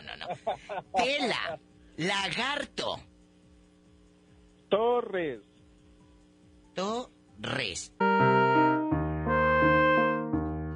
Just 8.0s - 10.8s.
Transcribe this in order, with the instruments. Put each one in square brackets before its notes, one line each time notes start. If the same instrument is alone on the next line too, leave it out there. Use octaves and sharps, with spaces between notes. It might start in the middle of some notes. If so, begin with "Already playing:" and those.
Already playing: [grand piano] G3 [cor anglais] A#4
[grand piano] C3
D#4
D#2
[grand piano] A#3 [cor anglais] C5
[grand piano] D#3
A#3
D#2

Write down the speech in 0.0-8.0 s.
no, no. Tela. Lagarto. Torres. Torres.